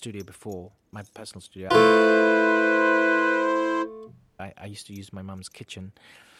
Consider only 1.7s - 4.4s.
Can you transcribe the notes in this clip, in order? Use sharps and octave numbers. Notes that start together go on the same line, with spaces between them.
A3 E4 F4 B4 C5